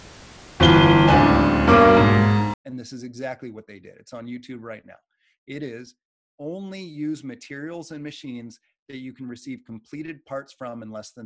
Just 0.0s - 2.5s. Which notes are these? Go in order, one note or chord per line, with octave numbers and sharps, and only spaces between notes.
G1 E3 F4 B4 G7
D1 C#2 D4 G#5
B1 G2 A#3 D6
G#2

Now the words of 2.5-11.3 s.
And this is exactly what they did. It's on YouTube right now. It is only use materials and machines that you can receive completed parts from in less than